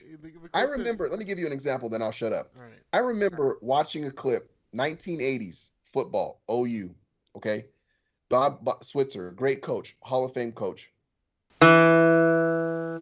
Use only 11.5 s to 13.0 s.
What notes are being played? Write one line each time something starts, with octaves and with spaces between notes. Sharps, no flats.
E3